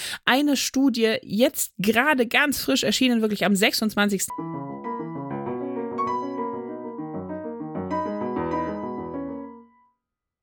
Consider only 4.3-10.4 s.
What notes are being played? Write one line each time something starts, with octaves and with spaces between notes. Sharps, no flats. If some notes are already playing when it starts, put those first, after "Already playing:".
Already playing: B5
E3
C#3
C#2
A#3 B5
E3
C#3
C#2
B2
C#4
A#3
B2
C#6
B2 B5
C#4
A#3 B5
B2
D#4
A#3
D#3
F#2
D#4
A#3
D#3
F#2
D#4 B5
G#3
B2
E2
D#4 B5
G#3
B2
E2
C#4
A#3